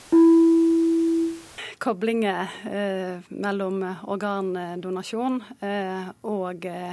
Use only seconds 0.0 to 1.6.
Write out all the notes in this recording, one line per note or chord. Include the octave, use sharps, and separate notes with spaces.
E4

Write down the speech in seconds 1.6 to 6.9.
koblingen mellom organdonasjon og